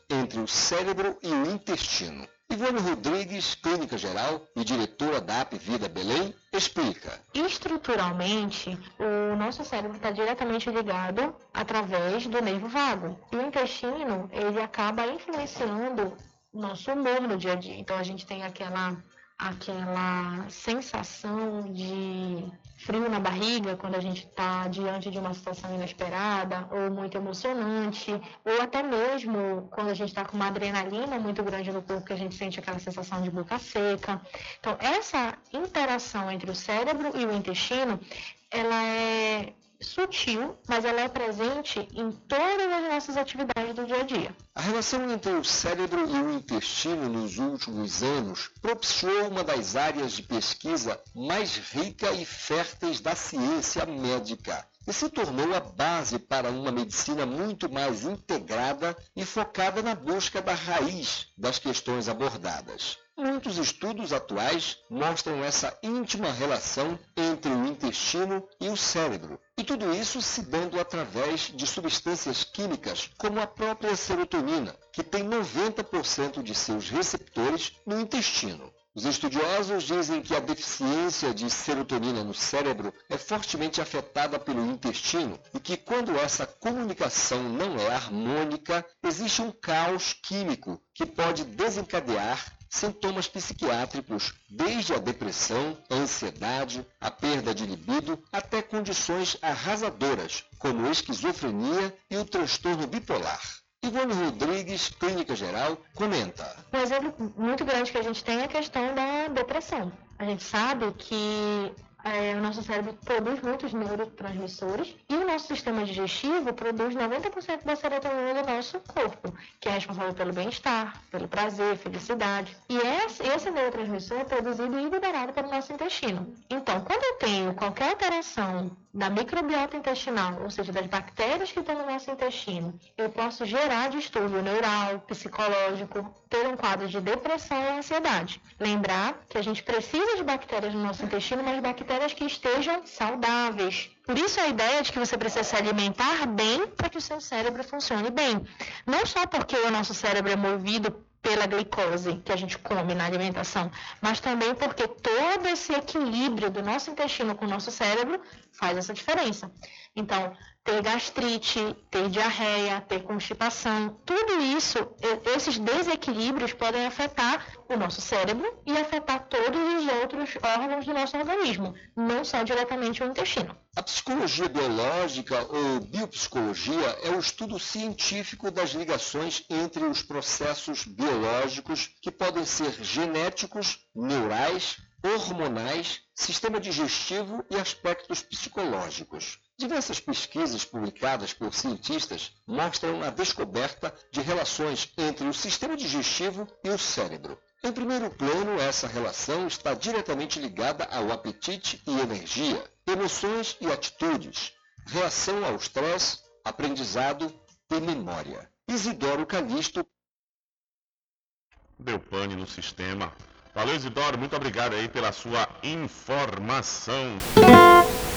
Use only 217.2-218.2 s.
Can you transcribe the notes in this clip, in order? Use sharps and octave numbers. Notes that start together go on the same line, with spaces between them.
A4
F#4
B3
F4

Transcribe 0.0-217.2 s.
entre o cérebro e o intestino. Ivone Rodrigues, clínica geral e diretora da AP Vida Belém, explica. Estruturalmente, o nosso cérebro está diretamente ligado através do nervo vago. E o intestino, ele acaba influenciando nosso humor no dia a dia. Então, a gente tem aquela aquela sensação de frio na barriga quando a gente está diante de uma situação inesperada ou muito emocionante, ou até mesmo quando a gente está com uma adrenalina muito grande no corpo, que a gente sente aquela sensação de boca seca. Então, essa interação entre o cérebro e o intestino, ela é sutil, mas ela é presente em todas as nossas atividades do dia a dia. A relação entre o cérebro e o intestino nos últimos anos propiciou uma das áreas de pesquisa mais rica e férteis da ciência médica e se tornou a base para uma medicina muito mais integrada e focada na busca da raiz das questões abordadas. Muitos estudos atuais mostram essa íntima relação entre o intestino e o cérebro, e tudo isso se dando através de substâncias químicas como a própria serotonina, que tem 90% de seus receptores no intestino. Os estudiosos dizem que a deficiência de serotonina no cérebro é fortemente afetada pelo intestino e que quando essa comunicação não é harmônica, existe um caos químico que pode desencadear sintomas psiquiátricos, desde a depressão, a ansiedade, a perda de libido, até condições arrasadoras, como esquizofrenia e o transtorno bipolar. Ivone Rodrigues, Clínica Geral, comenta. Um exemplo muito grande que a gente tem é a questão da depressão. A gente sabe que é, o nosso cérebro produz muitos neurotransmissores e o nosso sistema digestivo produz 90% da serotonina do nosso corpo, que é responsável pelo bem-estar, pelo prazer, felicidade. E esse, esse neurotransmissor é produzido e liberado pelo nosso intestino. Então, quando eu tenho qualquer alteração da microbiota intestinal, ou seja, das bactérias que estão no nosso intestino, eu posso gerar distúrbio neural, psicológico, ter um quadro de depressão e ansiedade. Lembrar que a gente precisa de bactérias no nosso intestino, mas bactérias que estejam saudáveis. Por isso a ideia de que você precisa se alimentar bem para que o seu cérebro funcione bem. Não só porque o nosso cérebro é movido pela glicose que a gente come na alimentação, mas também porque todo esse equilíbrio do nosso intestino com o nosso cérebro faz essa diferença. Então, ter gastrite, ter diarreia, ter constipação, tudo isso, esses desequilíbrios podem afetar o nosso cérebro e afetar todos os outros órgãos do nosso organismo, não só diretamente o intestino. A psicologia biológica ou biopsicologia é o estudo científico das ligações entre os processos biológicos que podem ser genéticos, neurais, hormonais, sistema digestivo e aspectos psicológicos. Diversas pesquisas publicadas por cientistas mostram a descoberta de relações entre o sistema digestivo e o cérebro. Em primeiro plano, essa relação está diretamente ligada ao apetite e energia, emoções e atitudes, reação ao estresse, aprendizado e memória. Isidoro Calixto. Deu pane no sistema. Valeu, Isidoro, muito obrigado aí pela sua informação.